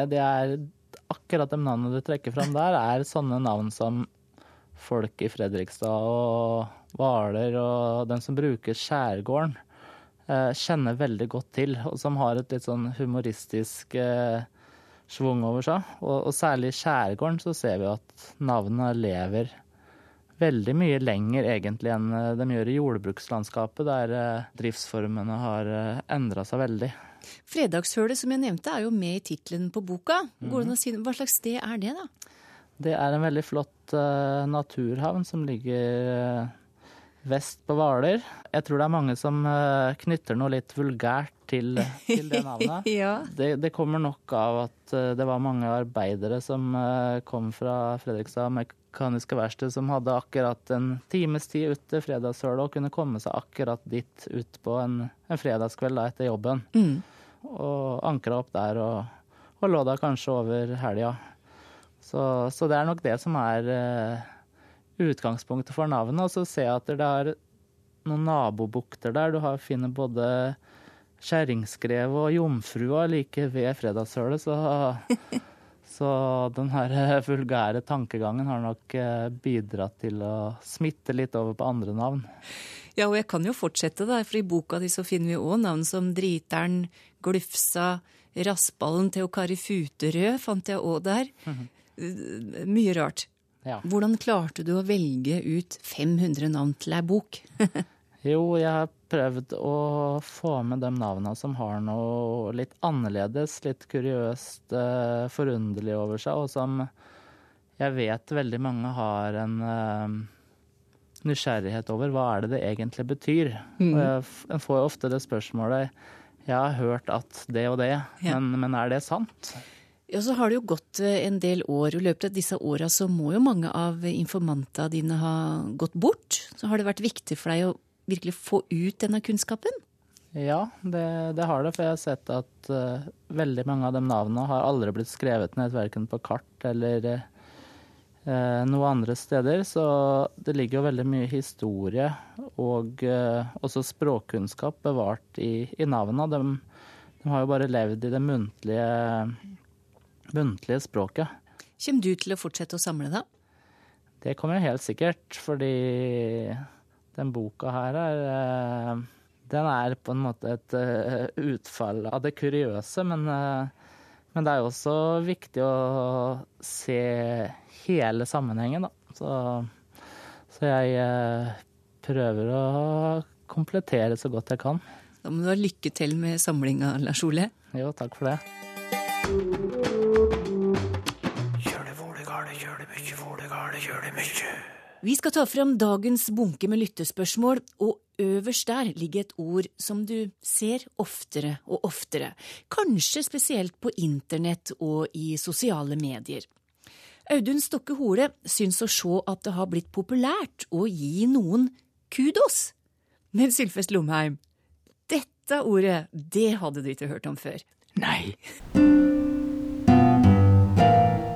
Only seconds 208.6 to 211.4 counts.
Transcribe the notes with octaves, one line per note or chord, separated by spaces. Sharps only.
C4 D4
B2 B3 F4
G2
A2 E3 A#4 D5 F5